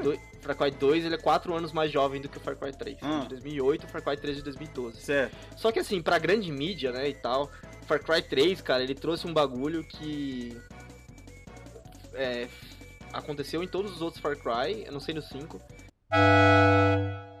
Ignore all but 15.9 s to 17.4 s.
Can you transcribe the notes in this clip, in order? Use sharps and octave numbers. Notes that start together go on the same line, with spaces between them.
G2 E5 F#5 G#5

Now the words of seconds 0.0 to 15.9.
2, Far Cry 2 ele é 4 anos mais jovem do que o Far Cry 3. Ah. De 2008 o Far Cry 3 de 2012. Certo. Só que assim, pra grande mídia, né, e tal, Far Cry 3, cara, ele trouxe um bagulho que é, aconteceu em todos os outros Far Cry, eu não sei no 5,